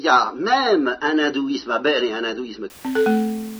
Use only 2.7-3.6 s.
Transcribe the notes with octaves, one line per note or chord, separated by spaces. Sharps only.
C4
A4
A3